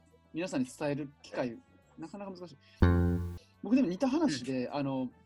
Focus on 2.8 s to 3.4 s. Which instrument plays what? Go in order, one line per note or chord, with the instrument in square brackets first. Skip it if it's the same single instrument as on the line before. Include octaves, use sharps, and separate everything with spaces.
[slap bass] F2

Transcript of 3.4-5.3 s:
僕でも似た話で、あの、